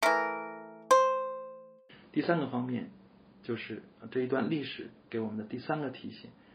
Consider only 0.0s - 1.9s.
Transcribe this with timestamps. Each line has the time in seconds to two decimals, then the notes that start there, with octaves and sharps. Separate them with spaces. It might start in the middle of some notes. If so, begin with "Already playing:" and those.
0.03 E3 A3 A#4
0.91 C5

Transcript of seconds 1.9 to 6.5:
第三个方面就是这一段历史给我们的第三个提醒，